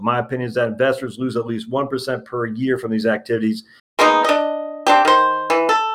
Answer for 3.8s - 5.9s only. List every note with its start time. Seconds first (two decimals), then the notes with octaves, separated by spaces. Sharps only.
3.99 G#3 A#3 B3 D#4
4.24 D4 D#5
4.87 C4 D4 G4
5.05 D#3 C5
5.50 E3
5.69 A4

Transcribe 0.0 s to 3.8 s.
My opinion is that investors lose at least 1% per year from these activities.